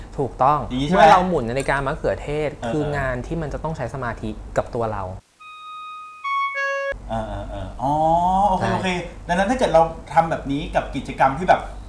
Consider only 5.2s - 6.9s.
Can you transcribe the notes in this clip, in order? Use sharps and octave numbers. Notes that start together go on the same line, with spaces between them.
D#6
C#6
C#5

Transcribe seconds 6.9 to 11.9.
เออเออเอออ๋อโอเคใช่โอเคดังนั้นถ้าเกิดเราทำแบบนี้กับกิจกรรมที่แบบ